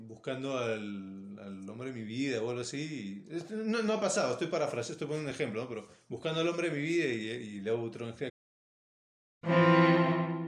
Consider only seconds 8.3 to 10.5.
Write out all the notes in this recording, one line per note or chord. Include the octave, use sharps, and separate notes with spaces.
E3 F3 C4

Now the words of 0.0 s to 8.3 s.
buscando al, al hombre de mi vida o algo así. no, no ha pasado, estoy parafraseando, estoy poniendo un ejemplo, ¿no? pero buscando al hombre de mi vida y, y Leo Butrón escribe,